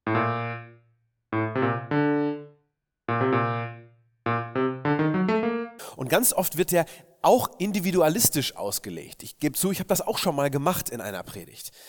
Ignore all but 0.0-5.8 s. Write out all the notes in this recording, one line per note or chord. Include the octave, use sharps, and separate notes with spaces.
A2
A#2
A2
C3
A#2
D3
A#2
C3
A#2
A#2
C3
D3
D#3
F#3
A3
A#3